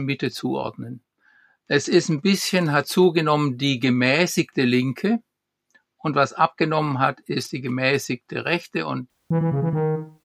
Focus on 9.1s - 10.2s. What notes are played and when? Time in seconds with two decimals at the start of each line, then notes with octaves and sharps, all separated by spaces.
9.30 E3
9.41 E3
9.52 C#3
9.62 E3
9.73 D#3